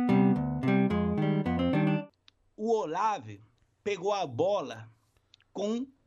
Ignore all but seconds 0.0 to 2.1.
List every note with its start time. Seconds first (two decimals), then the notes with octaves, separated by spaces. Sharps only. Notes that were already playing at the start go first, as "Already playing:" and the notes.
Already playing: B3
0.09 C3 G3
0.36 D2
0.63 C3 G3
0.90 F2 G#3
1.18 D#3 G3
1.46 F2 B3
1.59 C4
1.73 D#3 G3 D4
1.87 D4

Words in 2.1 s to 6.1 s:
O Olave pegou a bola com